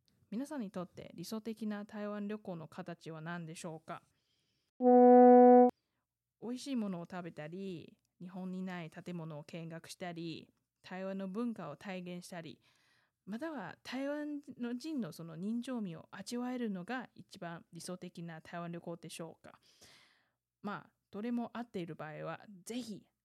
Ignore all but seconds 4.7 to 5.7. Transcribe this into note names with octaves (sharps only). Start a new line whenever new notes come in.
B3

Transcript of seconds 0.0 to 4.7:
皆さんにとって理想的な台湾旅行の形は何でしょうか？